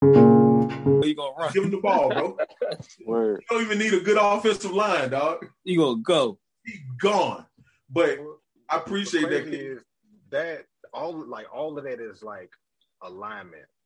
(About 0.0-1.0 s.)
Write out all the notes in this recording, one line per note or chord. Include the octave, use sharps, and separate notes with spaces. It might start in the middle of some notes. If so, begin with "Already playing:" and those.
C#3
A#2
C#3